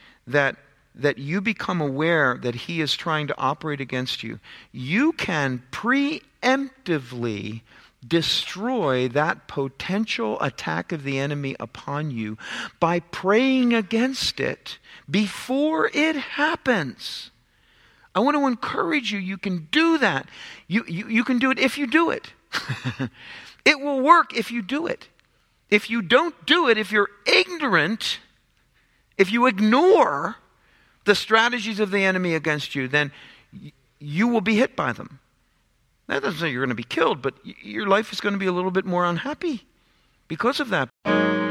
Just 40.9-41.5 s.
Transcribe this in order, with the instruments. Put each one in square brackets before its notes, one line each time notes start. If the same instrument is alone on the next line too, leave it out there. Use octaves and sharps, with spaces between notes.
[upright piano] G#2 F#3 A#3 D#4 [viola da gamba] G#3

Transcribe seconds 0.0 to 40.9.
that that you become aware that he is trying to operate against you, you can preemptively destroy that potential attack of the enemy upon you by praying against it before it happens. I want to encourage you, you can do that. You, you, you can do it if you do it. it will work if you do it. If you don't do it, if you're ignorant, if you ignore, the strategies of the enemy against you, then you will be hit by them. That doesn't say you're going to be killed, but your life is going to be a little bit more unhappy because of that.